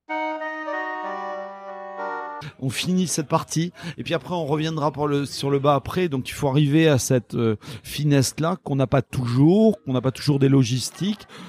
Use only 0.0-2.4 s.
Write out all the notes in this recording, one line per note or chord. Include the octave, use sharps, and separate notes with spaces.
D#4 F#5
D#4 D#5
D5
F#4 D#5
G3 D5
G3
F#4
D4 A#4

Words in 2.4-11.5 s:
on finit cette partie, et puis après on reviendra pour le, sur le bas après. Donc il faut arriver à cette euh, finesse là qu'on n'a pas toujours, qu'on n'a pas toujours des logistiques,